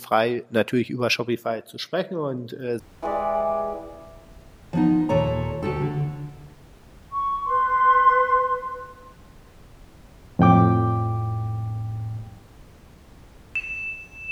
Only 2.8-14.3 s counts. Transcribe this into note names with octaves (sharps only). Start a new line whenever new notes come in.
E3 G#3 G4 D5
F3 B3 D#4
D#2 A#2 A4 C#5 A#5
D2 F#4 G4 A4
D3
C#6
B4 C6
F2 A2 G5 D6
E7